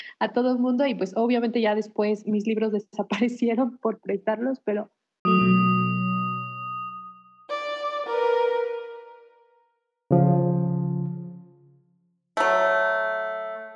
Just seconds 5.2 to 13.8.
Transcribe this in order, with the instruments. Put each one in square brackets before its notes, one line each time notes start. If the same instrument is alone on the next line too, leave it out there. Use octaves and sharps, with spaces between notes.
[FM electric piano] F#3 A3 [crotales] D#6
[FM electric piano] B2 F#3
[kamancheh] D5
A#4 B4
[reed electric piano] C#3 F3
[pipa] F#3 A3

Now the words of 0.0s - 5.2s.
a todo el mundo y pues obviamente ya después mis libros desaparecieron por prestarlos, pero